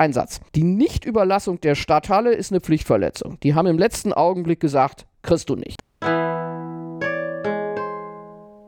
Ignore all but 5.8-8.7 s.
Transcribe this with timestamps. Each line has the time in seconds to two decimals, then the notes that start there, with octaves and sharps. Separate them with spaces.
6.02 E3 B3 E4
7.01 C#5 D5
7.44 G#3
7.77 C5